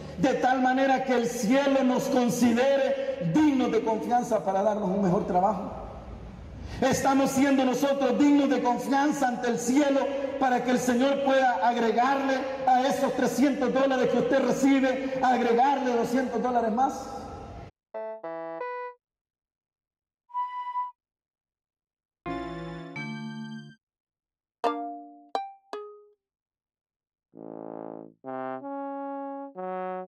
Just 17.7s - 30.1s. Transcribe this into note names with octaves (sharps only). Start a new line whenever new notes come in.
A3
E3
B4
B5
A#1 E3 C#4 F4 A6
D3 A3 G6
A#3 D4 F5
G5
G#4
A1
C3
C#4
F#3